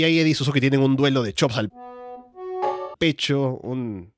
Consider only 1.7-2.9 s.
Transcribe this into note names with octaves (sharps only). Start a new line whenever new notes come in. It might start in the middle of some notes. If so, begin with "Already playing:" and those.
B3
F#4
A4 C#5 D5 G#5